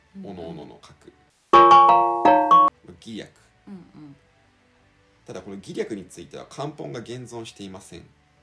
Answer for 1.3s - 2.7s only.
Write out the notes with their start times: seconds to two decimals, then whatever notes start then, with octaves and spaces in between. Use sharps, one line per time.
1.53 F4 A#4 C#5 G#5 C#6
1.71 G#5 C#6
1.89 F5 A#5
2.25 D#4 C#5 F5 A#5
2.51 C#6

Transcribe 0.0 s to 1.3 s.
うんおのおのの書く。